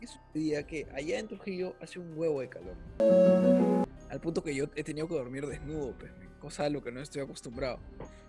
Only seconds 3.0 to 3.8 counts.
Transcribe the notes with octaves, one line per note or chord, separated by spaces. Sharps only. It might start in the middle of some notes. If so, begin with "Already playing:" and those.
Already playing: A3 E4 C#5
F#3
F#3
B3
G#3